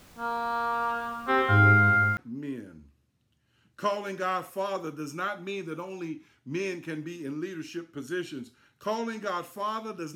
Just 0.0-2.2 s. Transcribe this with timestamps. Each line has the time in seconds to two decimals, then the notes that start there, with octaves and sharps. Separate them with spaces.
0.18 A#3
1.27 C4 G4
1.49 G#2 F5